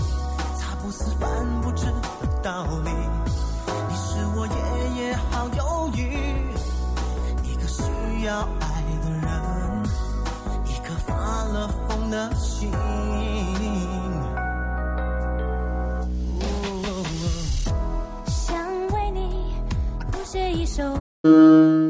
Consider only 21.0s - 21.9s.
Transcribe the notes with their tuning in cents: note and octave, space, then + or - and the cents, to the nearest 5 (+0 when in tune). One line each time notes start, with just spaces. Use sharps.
D#3 +25